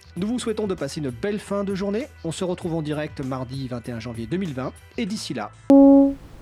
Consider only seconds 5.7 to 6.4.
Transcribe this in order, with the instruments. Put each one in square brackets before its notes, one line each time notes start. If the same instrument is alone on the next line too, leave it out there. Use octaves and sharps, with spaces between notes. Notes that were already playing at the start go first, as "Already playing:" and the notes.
Already playing: [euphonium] C#4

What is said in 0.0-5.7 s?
Nous vous souhaitons de passer une belle fin de journée. On se retrouve en direct mardi 21 janvier 2020 et d'ici là,